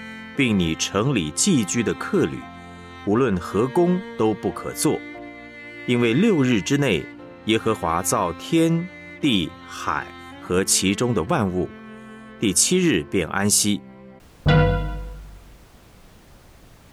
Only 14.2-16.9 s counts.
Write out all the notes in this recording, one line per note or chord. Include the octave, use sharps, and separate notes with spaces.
G1 D#3 B4 F5